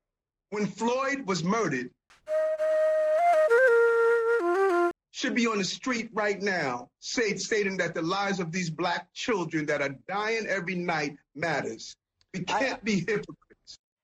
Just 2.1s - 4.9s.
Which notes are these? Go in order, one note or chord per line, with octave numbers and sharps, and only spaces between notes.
D#5
D#5
F5
D#5
A#4
C5
A#4
F4
G4
F4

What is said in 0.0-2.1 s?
when Floyd was murdered